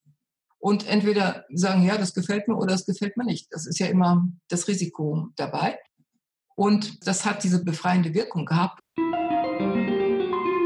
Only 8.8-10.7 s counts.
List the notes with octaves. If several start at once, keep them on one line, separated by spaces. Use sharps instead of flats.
E4
F5
D#4
C5
G3
A#3
G4
G4
F#4
C6
F4